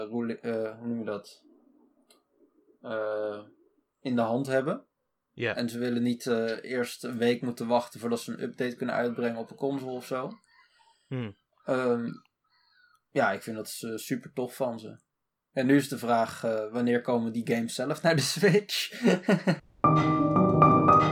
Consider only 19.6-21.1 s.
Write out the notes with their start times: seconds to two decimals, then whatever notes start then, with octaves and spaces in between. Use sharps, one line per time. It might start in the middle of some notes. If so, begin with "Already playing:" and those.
19.84 D#3 D6
20.01 D#3
20.19 D4
20.36 F#3 D6
20.53 D#3
20.62 D6
20.71 D#3
20.88 D#3 D#6